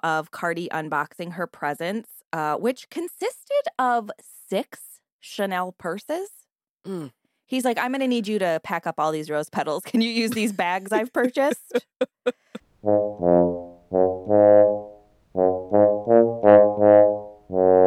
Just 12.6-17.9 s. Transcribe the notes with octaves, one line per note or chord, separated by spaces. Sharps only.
G#2
F2
F#2
G#2
F#2
G#2
A#2
G#2
G#2
F#2